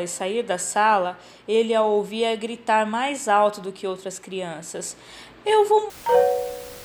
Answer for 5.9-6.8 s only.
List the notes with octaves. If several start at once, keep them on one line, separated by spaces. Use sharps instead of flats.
B4 C#5 F#5 A#5